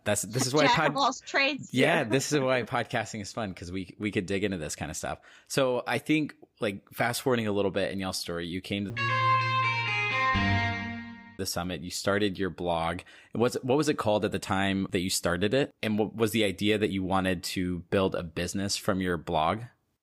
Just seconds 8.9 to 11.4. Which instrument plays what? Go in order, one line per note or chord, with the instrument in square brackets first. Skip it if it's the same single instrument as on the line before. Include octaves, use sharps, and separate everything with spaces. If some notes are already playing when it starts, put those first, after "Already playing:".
Already playing: [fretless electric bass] A#2
[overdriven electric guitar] C#5
C5
C5
A#4
G#4
C4
[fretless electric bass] G2 [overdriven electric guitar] A#3